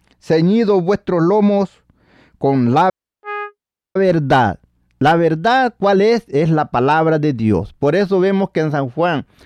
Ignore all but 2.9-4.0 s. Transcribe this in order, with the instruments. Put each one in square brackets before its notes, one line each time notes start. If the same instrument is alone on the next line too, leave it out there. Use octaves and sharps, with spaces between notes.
[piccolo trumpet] G#4